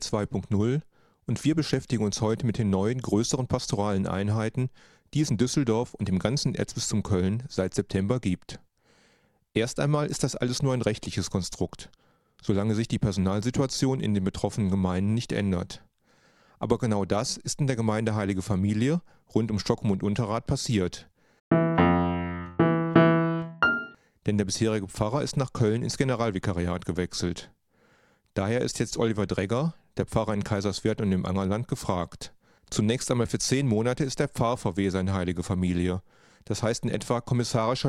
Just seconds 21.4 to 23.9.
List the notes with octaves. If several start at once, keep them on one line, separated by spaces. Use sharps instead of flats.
E3
F2
E3
E3
F6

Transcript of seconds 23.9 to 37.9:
denn der bisherige Pfarrer ist nach Köln ins Generalvikariat gewechselt. Daher ist jetzt Oliver Dregger, der Pfarrer in Kaiserswerth und im Angerland, gefragt. Zunächst einmal für zehn Monate ist der Pfarrverweser in Heilige Familie, das heißt in etwa kommissarischer